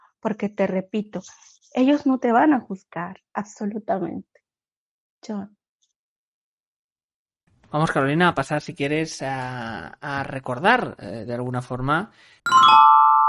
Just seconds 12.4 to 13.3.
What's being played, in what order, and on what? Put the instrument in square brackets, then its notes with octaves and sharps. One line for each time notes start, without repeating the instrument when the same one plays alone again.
[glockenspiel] F6
C6
E6
D6
A5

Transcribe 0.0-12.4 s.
porque te repito, ellos no te van a juzgar absolutamente. John. Vamos, Carolina, a pasar, si quieres, a, recordar eh, de alguna forma